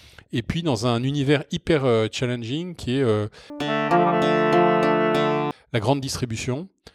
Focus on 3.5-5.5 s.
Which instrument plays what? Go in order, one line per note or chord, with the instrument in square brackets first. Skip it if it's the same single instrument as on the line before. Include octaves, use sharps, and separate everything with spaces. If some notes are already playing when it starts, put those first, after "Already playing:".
Already playing: [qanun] D4
D3
[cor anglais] A3
[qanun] F3 [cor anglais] A#3
[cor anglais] A3
G3
A3
[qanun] D3
F3
D4
D3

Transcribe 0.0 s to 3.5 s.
Et puis, dans un univers hyper challenging qui est